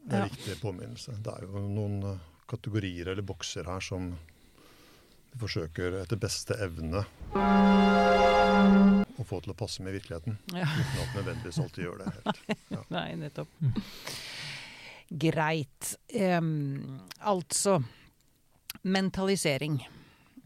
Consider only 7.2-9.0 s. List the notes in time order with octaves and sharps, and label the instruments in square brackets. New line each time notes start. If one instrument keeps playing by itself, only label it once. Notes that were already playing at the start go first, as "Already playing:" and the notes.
[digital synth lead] G3 [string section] G#4 C5 F5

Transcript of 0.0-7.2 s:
Det er Ja. viktig påminnelse. Det er jo noen eh, kategorier eller bokser her som Vi forsøker etter beste evne